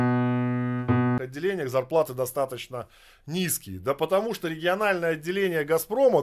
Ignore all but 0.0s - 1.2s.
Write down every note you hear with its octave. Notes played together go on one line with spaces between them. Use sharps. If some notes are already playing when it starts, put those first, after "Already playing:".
Already playing: B2
B2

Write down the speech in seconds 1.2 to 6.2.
отделениях зарплаты достаточно низкие. Да потому что региональное отделение Газпрома